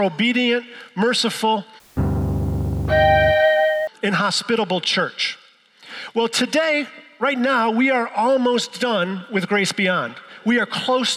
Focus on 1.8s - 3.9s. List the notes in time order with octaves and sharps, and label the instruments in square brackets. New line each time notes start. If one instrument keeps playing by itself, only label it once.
[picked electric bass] D2 G2 C3
[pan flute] D#5 [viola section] G5